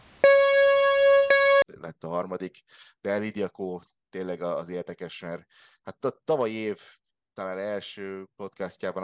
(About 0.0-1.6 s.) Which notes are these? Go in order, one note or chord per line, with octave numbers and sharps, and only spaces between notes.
C#5
C#5